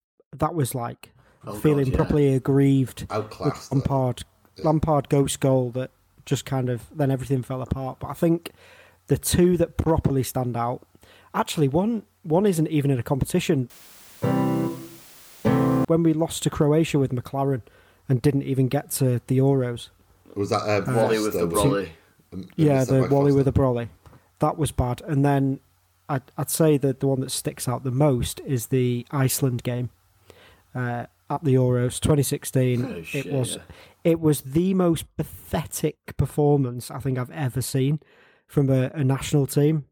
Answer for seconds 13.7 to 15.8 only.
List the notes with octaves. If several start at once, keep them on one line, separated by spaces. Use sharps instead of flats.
E2 C3 E3 G3
D2 C3 E3 A3 C4